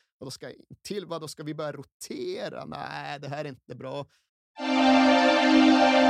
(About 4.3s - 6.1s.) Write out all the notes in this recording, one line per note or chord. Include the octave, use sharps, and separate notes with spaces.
C4 D#4 D5 F5 G5 A5